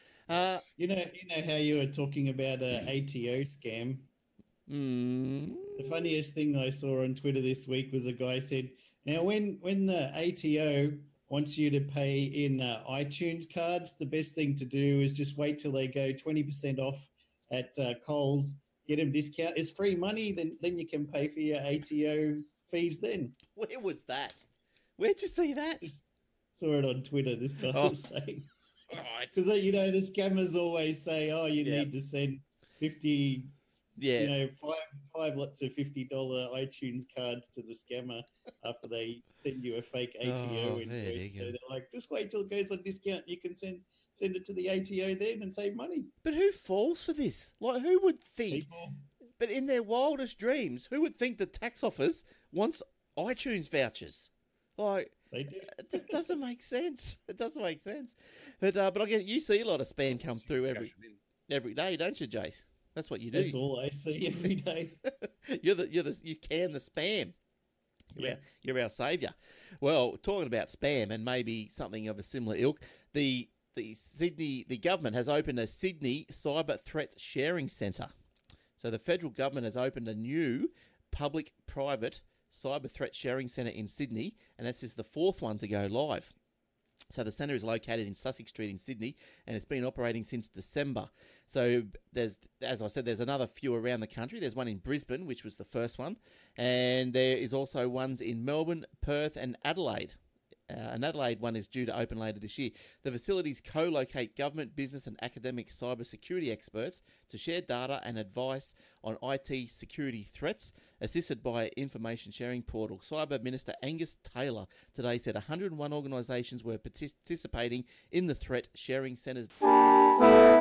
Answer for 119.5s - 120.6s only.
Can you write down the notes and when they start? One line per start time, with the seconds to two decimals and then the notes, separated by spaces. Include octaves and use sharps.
119.62 A#3 D4 G4 G#5 A5 B5
120.19 A3 B3 E4